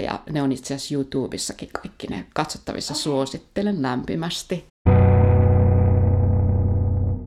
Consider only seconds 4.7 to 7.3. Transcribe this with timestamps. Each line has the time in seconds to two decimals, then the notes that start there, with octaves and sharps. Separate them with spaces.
4.86 D1 F#2 B2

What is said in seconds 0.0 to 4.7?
ja ne on itse asiassa YouTubessakin kaikki ne katsottavissa. Suosittelen lämpimästi,